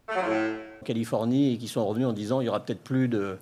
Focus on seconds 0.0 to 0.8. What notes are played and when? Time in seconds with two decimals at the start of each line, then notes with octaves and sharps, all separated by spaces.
0.09 A3
0.14 F#3
0.20 F3
0.26 A2